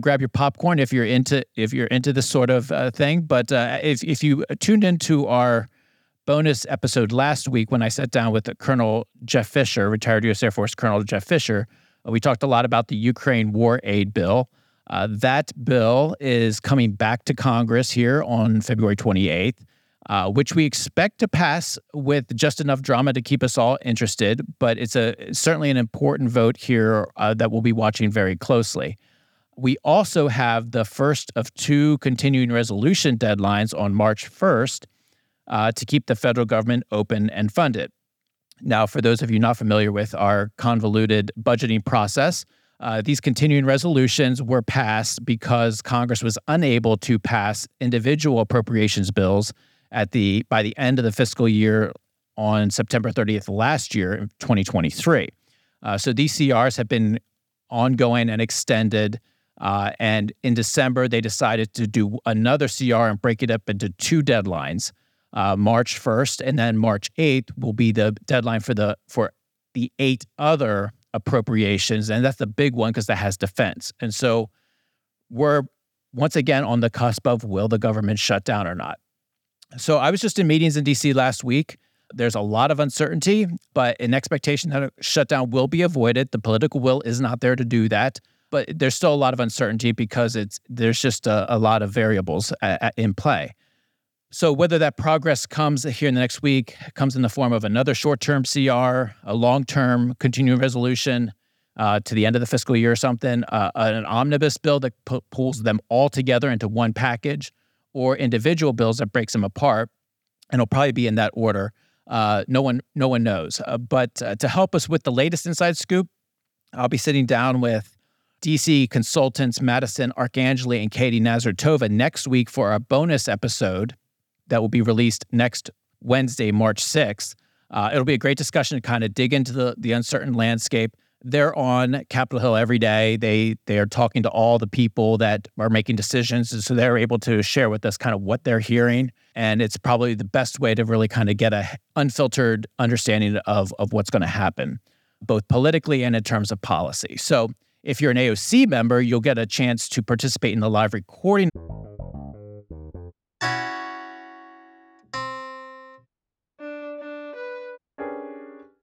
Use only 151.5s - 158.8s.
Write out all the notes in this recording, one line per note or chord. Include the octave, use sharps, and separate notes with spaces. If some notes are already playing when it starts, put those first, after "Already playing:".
E2
G#1
G#2
F1
C#2
G#2
D#2
F2
C#4 E4 F#4 A5
C4
D4
D4
B4
C#4 D4 G4 G#4 A#4 B4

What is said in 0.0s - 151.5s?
to grab your popcorn if you're into if you're into this sort of uh, thing. But uh, if if you tuned into our bonus episode last week when I sat down with Colonel Jeff Fisher, retired U.S. Air Force Colonel Jeff Fisher, we talked a lot about the Ukraine war aid bill. Uh, that bill is coming back to Congress here on February 28th, uh, which we expect to pass with just enough drama to keep us all interested. But it's a certainly an important vote here uh, that we'll be watching very closely. We also have the first of two continuing resolution deadlines on March 1st uh, to keep the federal government open and funded. Now, for those of you not familiar with our convoluted budgeting process, uh, these continuing resolutions were passed because Congress was unable to pass individual appropriations bills at the by the end of the fiscal year on September 30th last year, 2023. Uh, so these CRs have been ongoing and extended. Uh, and in December, they decided to do another CR and break it up into two deadlines uh, March 1st, and then March 8th will be the deadline for the for the eight other appropriations, and that's the big one because that has defense. And so we're once again on the cusp of will the government shut down or not. So I was just in meetings in DC last week. There's a lot of uncertainty, but an expectation that a shutdown will be avoided. The political will is not there to do that, but there's still a lot of uncertainty because it's there's just a, a lot of variables a, a, in play. So whether that progress comes here in the next week, comes in the form of another short-term CR, a long-term continuing resolution uh, to the end of the fiscal year or something, uh, an omnibus bill that pu- pulls them all together into one package, or individual bills that breaks them apart, and it'll probably be in that order. Uh, no one, no one knows. Uh, but uh, to help us with the latest inside scoop, I'll be sitting down with DC consultants Madison Arcangeli and Katie Nazartova next week for a bonus episode that will be released next Wednesday, March 6th. Uh, it'll be a great discussion to kind of dig into the, the uncertain landscape. They're on Capitol Hill every day. They they are talking to all the people that are making decisions, and so they're able to share with us kind of what they're hearing. And it's probably the best way to really kind of get a unfiltered understanding of of what's going to happen, both politically and in terms of policy. So if you're an AOC member, you'll get a chance to participate in the live recording